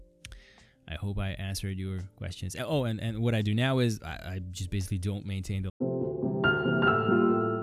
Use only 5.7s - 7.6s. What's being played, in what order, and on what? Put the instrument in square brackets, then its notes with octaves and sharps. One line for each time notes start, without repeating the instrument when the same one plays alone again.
[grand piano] C3 F3 A3 C4
D2
C3 E3 G3
[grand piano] D2 [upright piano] F6
[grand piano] C3 E3 G3 A#3
[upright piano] F6
[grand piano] A2 [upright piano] E6
[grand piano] G3 A#3 F4
A2